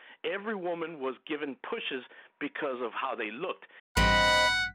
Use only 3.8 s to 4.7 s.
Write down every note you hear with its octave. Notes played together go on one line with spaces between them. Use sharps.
A1 G2 C4 D#5 F#5 B5 B6